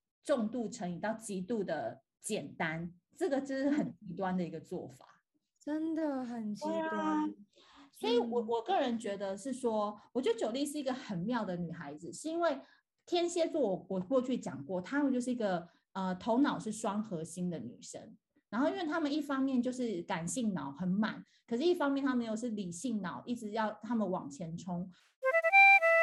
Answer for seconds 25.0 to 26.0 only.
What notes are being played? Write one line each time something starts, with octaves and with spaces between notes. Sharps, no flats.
C5
E5
E5
G5
E5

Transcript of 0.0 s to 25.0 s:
重度成瘾到极度的简单，这个就是很极端的一个做法，真的很极端。所以我我个人觉得是说，我觉得 Jolie 是一个很妙的女孩子，是因为。天蝎座，我我过去讲过，他们就是一个呃头脑是双核心的女生。然后，因为他们一方面就是感性脑很满，可是一方面他们又是理性脑，一直要他们往前冲。